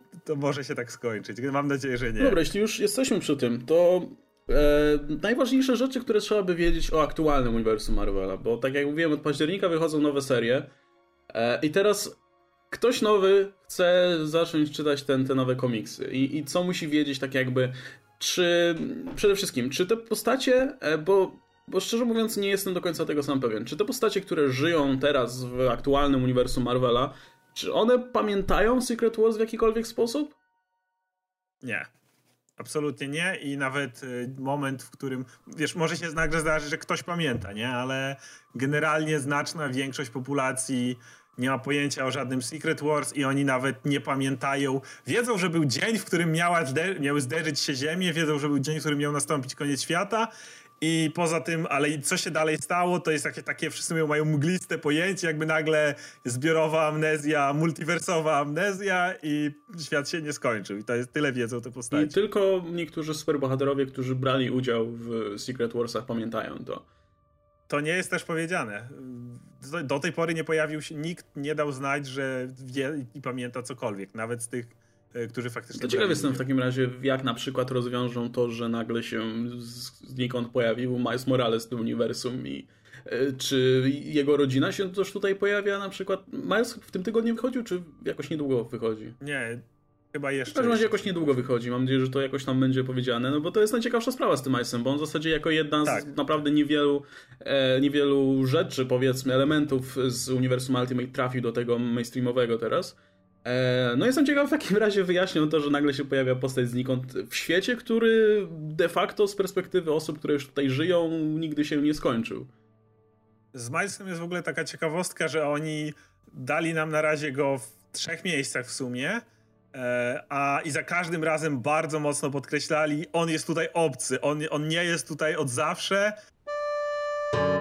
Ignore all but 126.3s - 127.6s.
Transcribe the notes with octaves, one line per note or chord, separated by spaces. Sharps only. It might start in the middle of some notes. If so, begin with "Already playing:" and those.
D5
F#2 D3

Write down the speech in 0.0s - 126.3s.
to może się tak skończyć. Mam nadzieję, że nie. Dobra, jeśli już jesteśmy przy tym, to e, najważniejsze rzeczy, które trzeba by wiedzieć o aktualnym uniwersum Marvela, bo tak jak mówiłem, od października wychodzą nowe serie e, i teraz ktoś nowy chce zacząć czytać ten, te nowe komiksy I, i co musi wiedzieć tak jakby, czy przede wszystkim, czy te postacie, e, bo bo szczerze mówiąc nie jestem do końca tego sam pewien. Czy te postacie, które żyją teraz w aktualnym uniwersum Marvela, czy one pamiętają Secret Wars w jakikolwiek sposób? Nie. Absolutnie nie i nawet y, moment, w którym, wiesz, może się nagle zdarzyć, że ktoś pamięta, nie? Ale generalnie znaczna większość populacji nie ma pojęcia o żadnym Secret Wars i oni nawet nie pamiętają. Wiedzą, że był dzień, w którym miała miały zderzyć się Ziemię, wiedzą, że był dzień, w którym miał nastąpić koniec świata i poza tym, ale co się dalej stało, to jest takie, takie wszyscy mają mgliste pojęcie, jakby nagle zbiorowa amnezja, multiwersowa amnezja i świat się nie skończył. I to jest tyle wiedzą te postaci. I tylko niektórzy superbohaterowie, którzy brali udział w Secret Warsach pamiętają to. To nie jest też powiedziane. Do tej pory nie pojawił się, nikt nie dał znać, że wie i pamięta cokolwiek, nawet z tych którzy faktycznie... To ciekaw jestem w takim razie, jak na przykład rozwiążą to, że nagle się znikąd pojawił Miles Morales w uniwersum i e, czy jego rodzina się też tutaj pojawia na przykład? Miles w tym tygodniu wychodził, czy jakoś niedługo wychodzi? Nie, chyba jeszcze. W każdym razie jakoś niedługo wychodzi. Mam nadzieję, że to jakoś tam będzie powiedziane, no bo to jest najciekawsza sprawa z tym Milesem, bo on w zasadzie jako jedna tak. z naprawdę niewielu, e, niewielu rzeczy, powiedzmy, elementów z uniwersum Ultimate trafił do tego mainstreamowego teraz. E, no jestem ciekaw w takim razie wyjaśnią to, że nagle się pojawia postać znikąd w świecie, który de facto z perspektywy osób, które już tutaj żyją, nigdy się nie skończył. Z Milesem jest w ogóle taka ciekawostka, że oni dali nam na razie go w trzech miejscach w sumie, e, a i za każdym razem bardzo mocno podkreślali, on jest tutaj obcy, on, on nie jest tutaj od zawsze,